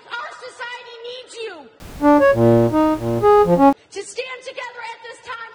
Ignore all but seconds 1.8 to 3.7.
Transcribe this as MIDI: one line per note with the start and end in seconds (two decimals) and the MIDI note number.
2.02 2.17 62
2.20 2.31 73
2.33 2.67 46
2.72 2.94 63
2.97 3.18 46
3.23 3.42 68
3.45 3.54 53
3.58 3.69 61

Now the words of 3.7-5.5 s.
to stand together at this time.